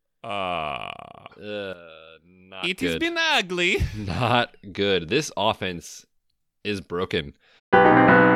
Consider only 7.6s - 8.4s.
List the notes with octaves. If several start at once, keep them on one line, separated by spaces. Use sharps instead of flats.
B1 G4 B4
D#4 G4
B2
C4
B1 B3